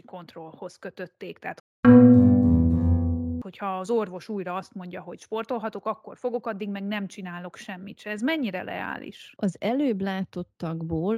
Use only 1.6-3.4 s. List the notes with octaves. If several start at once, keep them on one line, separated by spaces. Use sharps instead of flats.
A#2 B3
G2
E2
F2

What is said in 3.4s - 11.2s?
hogyha az orvos újra azt mondja, hogy sportolhatok, akkor fogok, addig meg nem csinálok semmit se. Ez mennyire leális? Az előbb látottakból,